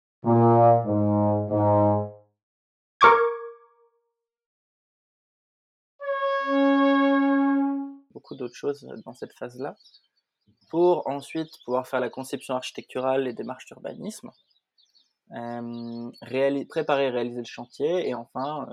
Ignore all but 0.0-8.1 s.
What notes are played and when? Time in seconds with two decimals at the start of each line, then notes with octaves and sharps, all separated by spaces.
0.24 A#2
0.84 G#2
1.49 G#2
3.01 A#4 C#6 D6 G#6
6.01 C#5
6.42 C#4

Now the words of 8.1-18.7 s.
beaucoup d'autres choses dans cette phase-là. Pour ensuite pouvoir faire la conception architecturale, les démarches d'urbanisme, euh, préparer et réaliser le chantier, et enfin